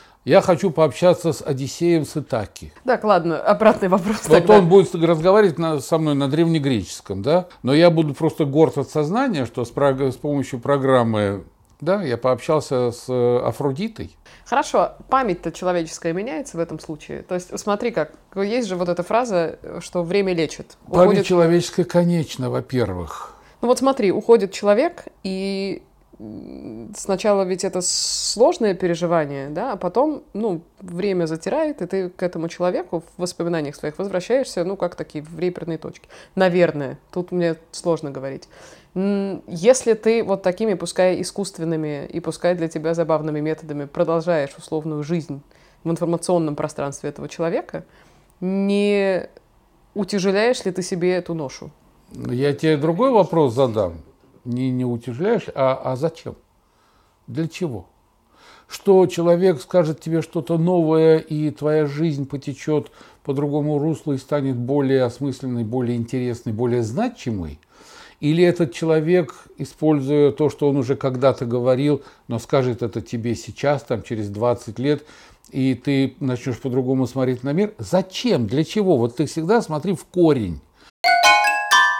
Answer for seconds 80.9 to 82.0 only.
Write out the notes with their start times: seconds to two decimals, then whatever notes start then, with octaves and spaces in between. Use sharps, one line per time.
81.04 F5 F#5 F#6
81.23 D#5 G#5 C6 F#6 C#7 D#7
81.44 G#6 E7
81.71 B5 C6 D6 G6 A6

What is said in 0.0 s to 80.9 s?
Я хочу пообщаться с Одиссеем с Итаки. Так, ладно, обратный вопрос. Вот тогда. он будет разговаривать на, со мной на древнегреческом, да, но я буду просто горд от сознания, что с, с помощью программы да, я пообщался с э, Афродитой. Хорошо, память-то человеческая меняется в этом случае. То есть, смотри как, есть же вот эта фраза, что время лечит. Память уходит... человеческая конечна, во-первых. Ну вот смотри, уходит человек, и сначала ведь это сложное переживание, да, а потом, ну, время затирает, и ты к этому человеку в воспоминаниях своих возвращаешься, ну, как такие в реперные точки. Наверное, тут мне сложно говорить. Если ты вот такими, пускай искусственными и пускай для тебя забавными методами продолжаешь условную жизнь в информационном пространстве этого человека, не утяжеляешь ли ты себе эту ношу? Я тебе другой вопрос задам. Не, не утяжеляешь, а, а зачем? Для чего? Что человек скажет тебе что-то новое, и твоя жизнь потечет по другому руслу и станет более осмысленной, более интересной, более значимой? Или этот человек, используя то, что он уже когда-то говорил, но скажет это тебе сейчас, там, через 20 лет, и ты начнешь по-другому смотреть на мир. Зачем? Для чего? Вот ты всегда смотри в корень.